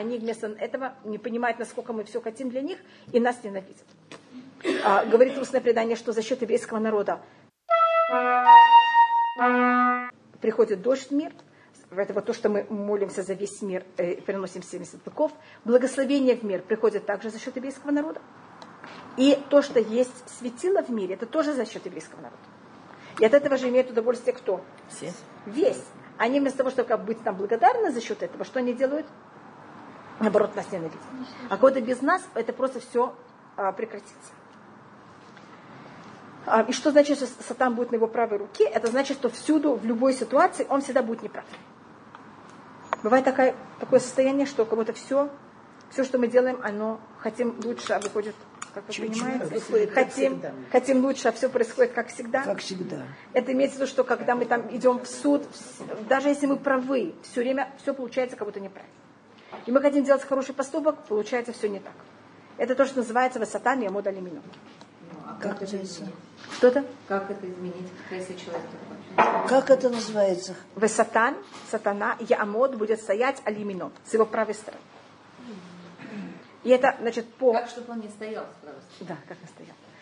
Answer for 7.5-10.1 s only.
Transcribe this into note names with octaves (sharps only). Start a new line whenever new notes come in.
E5
B3
A#5
B3